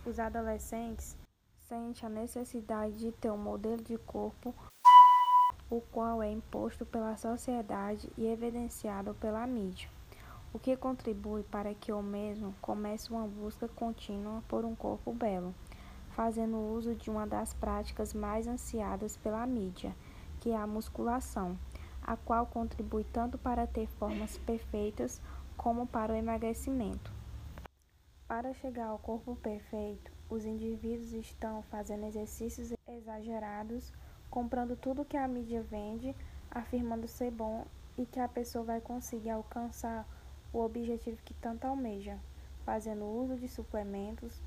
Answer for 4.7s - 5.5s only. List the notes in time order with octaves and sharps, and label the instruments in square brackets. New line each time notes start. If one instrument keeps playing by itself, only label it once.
[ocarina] B5